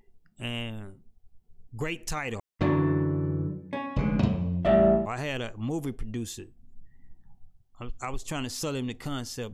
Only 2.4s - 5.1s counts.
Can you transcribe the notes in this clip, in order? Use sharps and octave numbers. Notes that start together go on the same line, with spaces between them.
F#2 D3 E3 F#3 D4
C#4
F1 D3 G#3
F2
A1 G3 D5 E5